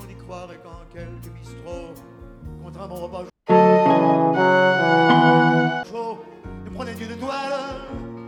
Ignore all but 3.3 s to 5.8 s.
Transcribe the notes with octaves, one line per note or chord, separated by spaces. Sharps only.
D2 F#3 A4 D#5
C#3 E3 G#4
F#3 F#5
E3
D#3 B3 C6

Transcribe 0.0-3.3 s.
d'y croire et quand quelques bistrots, contre un bon repas